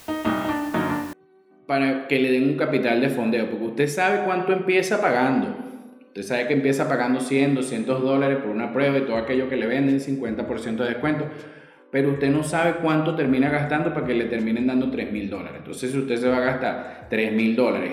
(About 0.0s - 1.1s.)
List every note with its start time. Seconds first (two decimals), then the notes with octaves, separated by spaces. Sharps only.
0.08 D#4
0.25 C2 A#2 G3 D#4
0.45 D#4
0.49 D4
0.74 G1 F#2 D3 F#3 A#3 D#4
0.89 D4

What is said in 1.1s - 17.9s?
para que le den un capital de fondeo, porque usted sabe cuánto empieza pagando. Usted sabe que empieza pagando 100, 200 dólares por una prueba y todo aquello que le venden, 50% de descuento pero usted no sabe cuánto termina gastando para que le terminen dando 3 mil dólares. Entonces, si usted se va a gastar 3 mil dólares